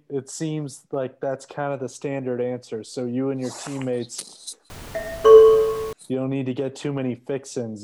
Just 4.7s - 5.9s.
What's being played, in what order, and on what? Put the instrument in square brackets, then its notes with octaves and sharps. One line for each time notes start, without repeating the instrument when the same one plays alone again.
[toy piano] E5
A4 C#5 C6 C#6